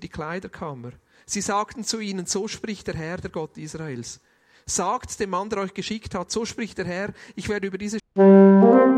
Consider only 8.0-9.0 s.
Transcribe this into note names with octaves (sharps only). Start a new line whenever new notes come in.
G3
A#3
C4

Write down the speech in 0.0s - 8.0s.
die Kleiderkammer. Sie sagten zu ihnen, so spricht der Herr, der Gott Israels. Sagt dem Mann, der euch geschickt hat, so spricht der Herr, ich werde über diese